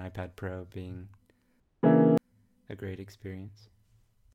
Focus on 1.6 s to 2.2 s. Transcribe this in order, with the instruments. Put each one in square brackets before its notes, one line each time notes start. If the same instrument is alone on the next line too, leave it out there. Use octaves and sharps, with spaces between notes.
[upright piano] C#3 E3 [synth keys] A#3 D4 A#4 E5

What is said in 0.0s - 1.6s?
iPad Pro, being